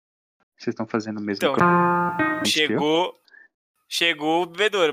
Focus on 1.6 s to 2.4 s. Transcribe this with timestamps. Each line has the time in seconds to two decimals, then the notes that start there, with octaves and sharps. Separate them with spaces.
1.61 F3
2.19 D#4